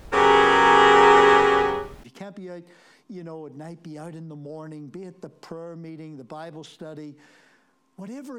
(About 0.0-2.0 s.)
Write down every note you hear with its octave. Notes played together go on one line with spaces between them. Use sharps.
C#3 F#3 B3 G4 G#4 A#4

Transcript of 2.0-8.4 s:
you can't be out, you know, at night, be out in the morning. Be at the prayer meeting, the Bible study, whatever